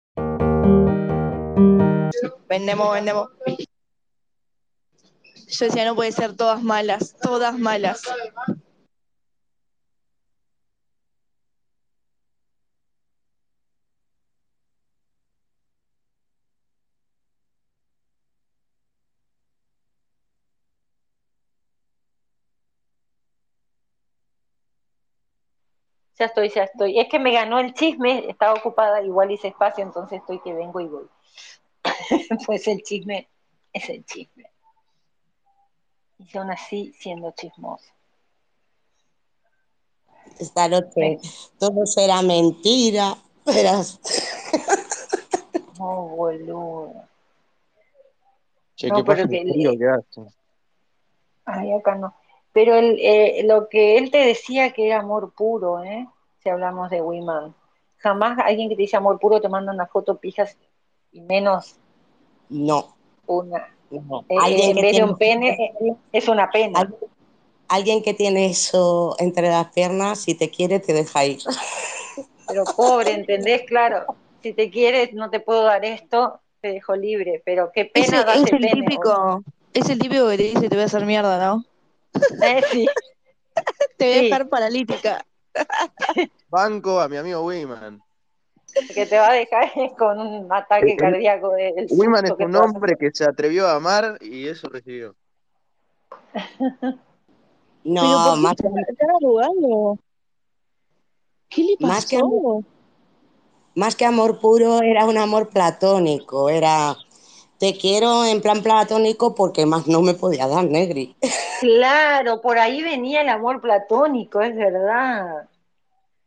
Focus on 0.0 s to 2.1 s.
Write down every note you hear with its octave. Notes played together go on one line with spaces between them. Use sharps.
D#2
D#2
G3
D#3
D#2
D#2
G3
D#3